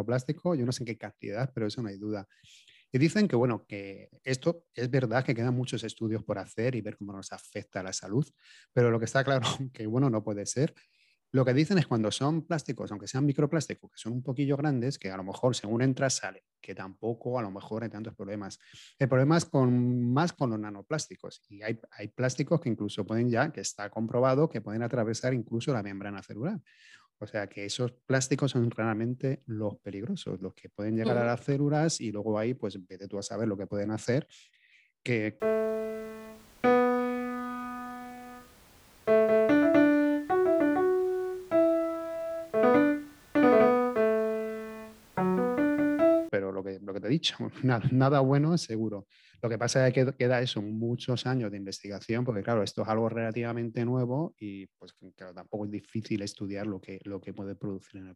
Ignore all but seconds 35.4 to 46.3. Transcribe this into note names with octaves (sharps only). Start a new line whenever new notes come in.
A3
B3
A3
A3
D4
E4
D4
F#4
E4
D4
F#4
E4
A3
B3
D4
D4
B3
A3
B3
A3
F#3
B3
D4
D4
E4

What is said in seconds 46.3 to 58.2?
pero lo que, lo que te he dicho, nada, bueno es seguro. Lo que pasa es que queda eso, muchos años de investigación, porque claro, esto es algo relativamente nuevo y pues claro, tampoco es difícil estudiar lo que, lo que puede producir en el